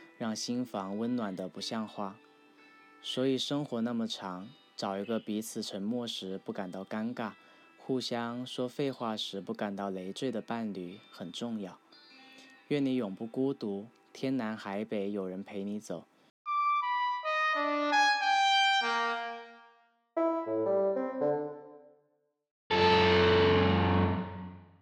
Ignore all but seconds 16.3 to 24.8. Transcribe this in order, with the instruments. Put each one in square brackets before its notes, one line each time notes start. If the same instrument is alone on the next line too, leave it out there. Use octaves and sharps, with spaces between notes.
[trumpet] D6
B5
D#5
D4
G#5
G5
A#3
[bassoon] E4
A2
G3
C4
D3
[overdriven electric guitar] F#2 A4